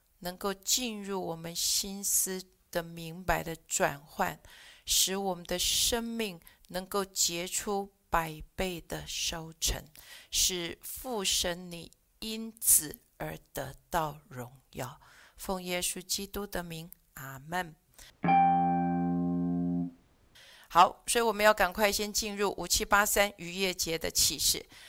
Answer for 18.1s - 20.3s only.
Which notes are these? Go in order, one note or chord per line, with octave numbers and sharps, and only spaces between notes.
F2 G5